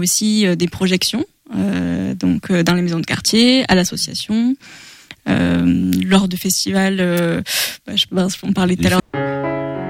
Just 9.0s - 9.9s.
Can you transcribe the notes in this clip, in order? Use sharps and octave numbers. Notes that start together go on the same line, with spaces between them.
C#3
E4
F#3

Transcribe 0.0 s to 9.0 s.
aussi euh, des projections, euh, donc dans les maisons de quartier, à l'association. Euh, lors de festivals, euh, bah, je pense on parlait tout Des à l'heure